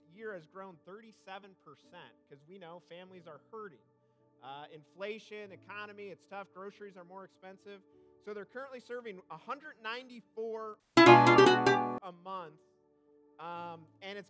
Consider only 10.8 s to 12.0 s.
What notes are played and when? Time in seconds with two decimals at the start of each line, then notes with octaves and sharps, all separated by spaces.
10.97 E4
11.06 B2 G#3 B3 D4 F4
11.26 F4
11.38 G4
11.46 F#4
11.66 G4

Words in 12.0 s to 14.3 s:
a month, um, and it's